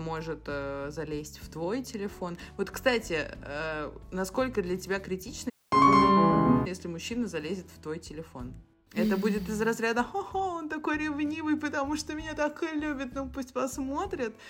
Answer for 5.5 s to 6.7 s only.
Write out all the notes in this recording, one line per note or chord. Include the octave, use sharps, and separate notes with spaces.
C#3 C6
G3 C#6
C6
G3
E3
C#2
B2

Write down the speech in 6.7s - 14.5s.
если мужчина залезет в твой телефон? Это будет из разряда «Хо-хо, он такой ревнивый, потому что меня так любит, ну пусть посмотрят».